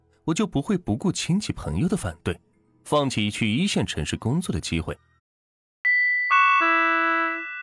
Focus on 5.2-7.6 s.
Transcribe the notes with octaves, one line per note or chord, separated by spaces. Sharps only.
B6
C#6 D6 F#6 E7
E4